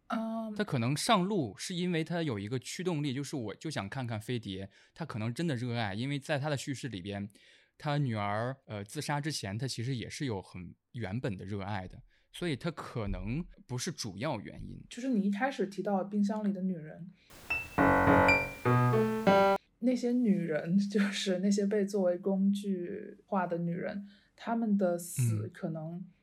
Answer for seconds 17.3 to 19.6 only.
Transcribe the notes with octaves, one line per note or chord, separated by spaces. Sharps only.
E7
F#1
F#1
D7
B2
A3
G3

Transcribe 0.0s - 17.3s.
嗯，她可能上路是因为她有一个驱动力，就是我就想看看飞碟。她可能真的热爱，因为在她的叙事里边，她女儿呃自杀之前，他其实也是有很原本的热爱的，所以他可能不是主要原因。就是你一开始提到冰箱里的女人，